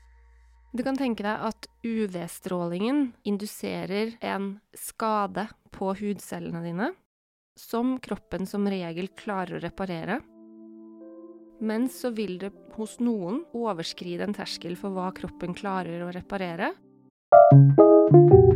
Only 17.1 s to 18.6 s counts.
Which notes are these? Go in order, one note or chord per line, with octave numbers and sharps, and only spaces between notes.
D5 E5 F5
C#3
E4 G#4 D#5
D3 F4
C2 F2 A#2 F#4 G4